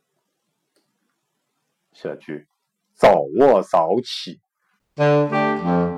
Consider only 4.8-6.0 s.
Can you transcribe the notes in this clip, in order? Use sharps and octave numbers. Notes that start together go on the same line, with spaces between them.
D3
A3 D4 G4
F2